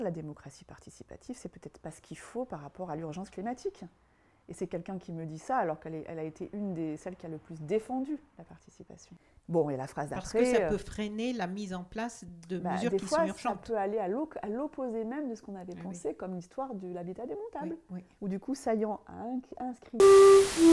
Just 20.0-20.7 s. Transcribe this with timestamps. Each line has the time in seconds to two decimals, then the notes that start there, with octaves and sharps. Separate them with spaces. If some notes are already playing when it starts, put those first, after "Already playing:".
Already playing: G4
20.56 E4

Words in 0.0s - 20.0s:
la démocratie participative, c'est peut-être pas ce qu'il faut par rapport à l'urgence climatique. Et c'est quelqu'un qui me dit ça alors qu'elle elle a été une des celles qui a le plus défendu la participation. Bon, et la phrase d'après... Parce que ça peut euh, freiner la mise en place de bah, mesures qui fois, sont urgentes. ça peut aller à l'opposé même de ce qu'on avait ah pensé, comme l'histoire de l'habitat démontable. Oui, Où du coup, Saillant a inscrit